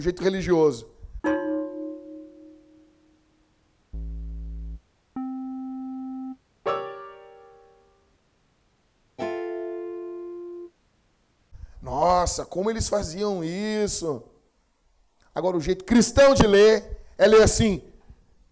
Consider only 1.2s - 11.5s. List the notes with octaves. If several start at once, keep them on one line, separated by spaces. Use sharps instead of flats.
D#4 F4 C#5 C6
A1
C4
G4 A#4 C#5 D5 D6 E6
F4 G4 A4 E5 G5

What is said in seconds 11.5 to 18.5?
Nossa, como eles faziam isso. Agora, o jeito cristão de ler é ler assim: